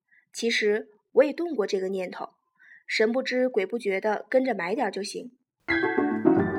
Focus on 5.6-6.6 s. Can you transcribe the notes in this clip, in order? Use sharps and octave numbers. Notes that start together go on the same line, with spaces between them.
G6 G#6 B6 C7
F#4 A4
A3 D4 F#4
A2
E3 F#3 C#4 D#4 F4 F#4
A1 F#2 A2 G4 A6